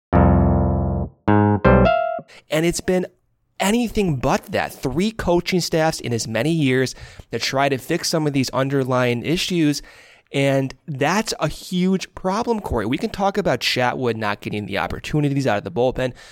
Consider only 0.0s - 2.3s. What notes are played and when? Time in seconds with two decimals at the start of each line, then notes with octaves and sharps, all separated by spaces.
0.13 C2 F2
1.28 G#2
1.65 B1 G3 C5
1.85 E5 F5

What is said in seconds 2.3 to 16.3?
And it's been anything but that. Three coaching staffs in as many years to try to fix some of these underlying issues. And that's a huge problem, Corey. We can talk about Chatwood not getting the opportunities out of the bullpen,